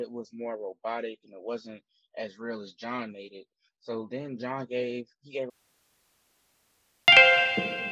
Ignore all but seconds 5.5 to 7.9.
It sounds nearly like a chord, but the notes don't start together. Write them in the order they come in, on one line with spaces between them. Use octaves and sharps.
F5 G5 C5